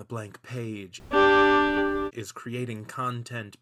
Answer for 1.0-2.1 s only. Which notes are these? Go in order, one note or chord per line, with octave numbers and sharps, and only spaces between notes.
D4 G4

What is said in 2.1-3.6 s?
is creating content,